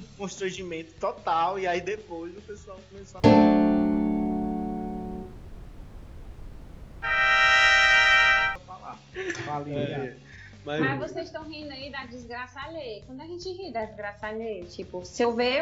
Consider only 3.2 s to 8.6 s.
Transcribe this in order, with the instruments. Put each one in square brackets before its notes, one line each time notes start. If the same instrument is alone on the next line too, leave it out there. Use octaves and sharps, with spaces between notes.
[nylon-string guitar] F#3 A3 C4 D4
[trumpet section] A#4 D#5 E5 G5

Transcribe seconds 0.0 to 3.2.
de constrangimento total e aí depois o pessoal começou